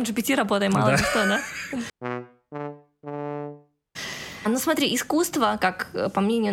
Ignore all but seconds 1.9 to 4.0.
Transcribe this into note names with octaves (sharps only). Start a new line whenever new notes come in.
B2
D3
D3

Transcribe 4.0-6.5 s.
Ну смотри, искусство, как э, по мнению